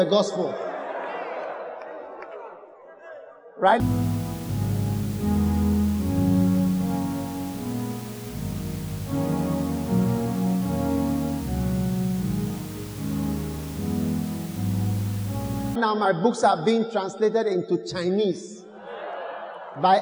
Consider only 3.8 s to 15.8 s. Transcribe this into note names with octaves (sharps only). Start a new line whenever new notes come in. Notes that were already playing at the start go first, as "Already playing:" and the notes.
Already playing: A#1 G#2 E3 B3
G#1 F#2 C#3 G#3
E2 D#3 G#3 B3
G#1 F#2 D#3 F#3 C#4
F#1 F#2 E3 A#3 C#4
A#1 A#2 G#3 B3
G#1 F#2 D#3
E2 D#3 F#3 A#3 C#4
B1 A#2 F#3 A#3 C#4
E2 D#3 A#3 C#4
C#2 B2 F#3
A#1 G#2 D#3 G#3
D#2 D#3 G#3 C#4
F#2 E3 G#3 B3
G#1 G#2 F#3 B3
B1 A#2 G#3 C#4